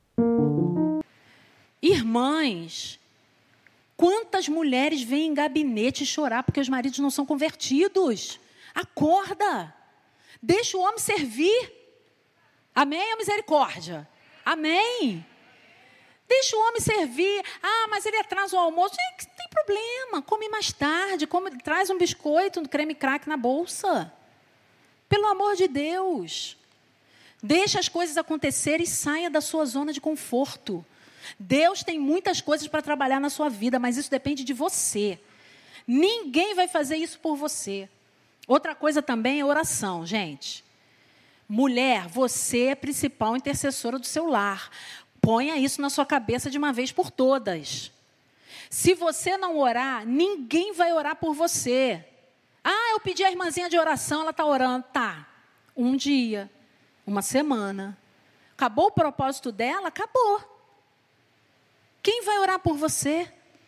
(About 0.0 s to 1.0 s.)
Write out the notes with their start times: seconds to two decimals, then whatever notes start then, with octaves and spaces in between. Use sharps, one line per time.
0.18 A#3
0.38 D3
0.58 F3
0.76 D#4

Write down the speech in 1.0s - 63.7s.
Irmãs, quantas mulheres vêm em gabinete chorar porque os maridos não são convertidos? Acorda. Deixa o homem servir. Amém ou misericórdia? Amém. Deixa o homem servir. Ah, mas ele atrasa o almoço. Não tem problema. Come mais tarde. Come, traz um biscoito, um creme crack na bolsa. Pelo amor de Deus. Deixa as coisas acontecerem e saia da sua zona de conforto. Deus tem muitas coisas para trabalhar na sua vida, mas isso depende de você. Ninguém vai fazer isso por você. Outra coisa também é oração, gente. Mulher, você é a principal intercessora do seu lar. Ponha isso na sua cabeça de uma vez por todas. Se você não orar, ninguém vai orar por você. Ah, eu pedi a irmãzinha de oração, ela está orando. Tá. Um dia, uma semana. Acabou o propósito dela? Acabou. Quem vai orar por você?